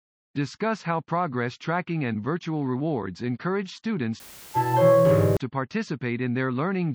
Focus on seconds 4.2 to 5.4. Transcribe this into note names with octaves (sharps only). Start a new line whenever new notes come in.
B2 E4 A5
E3 C5 C#5
G1 G#2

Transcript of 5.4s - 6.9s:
to participate in their learning